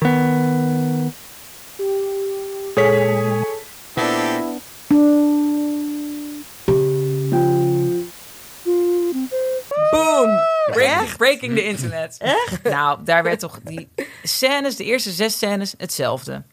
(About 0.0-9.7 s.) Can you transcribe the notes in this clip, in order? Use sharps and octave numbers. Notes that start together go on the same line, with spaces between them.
D#3 B3
G4
A#2 G#3 G#4 A4 C#5 G#5 B6
A#2 B3 C4 D4 E4 G4 A4
D4
C#3 G4
F3 G5
F4
C4
C5